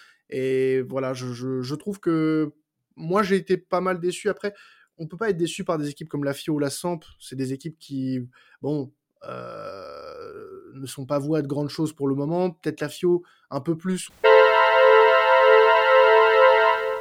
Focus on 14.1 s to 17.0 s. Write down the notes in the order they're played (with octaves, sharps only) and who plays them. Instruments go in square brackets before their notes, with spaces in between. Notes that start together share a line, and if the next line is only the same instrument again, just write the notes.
[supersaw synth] A4 C5 E5 A#5 B5 F6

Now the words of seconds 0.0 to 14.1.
Et voilà, je, je, je trouve que moi j'ai été pas mal déçu. Après, on peut pas être déçu par des équipes comme la FIO ou la Samp. C'est des équipes qui, bon, euh, ne sont pas vouées à de grandes choses pour le moment. Peut-être la FIO un peu plus.